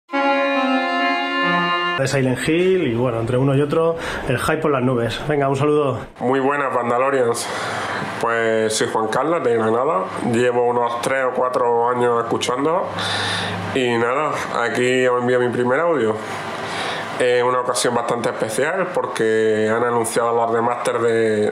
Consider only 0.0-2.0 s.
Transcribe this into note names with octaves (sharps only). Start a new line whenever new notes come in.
C#4 F4
C4
C#4
F3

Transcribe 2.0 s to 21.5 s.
de Silent Hill y bueno, entre uno y otro, el hype por las nubes. Venga, un saludo. Muy buenas, Vandalorians. Pues soy Juan Carlos de Granada, llevo unos 3 o 4 años escuchando y nada, aquí os envío mi primer audio. Es una ocasión bastante especial porque han anunciado los remaster de,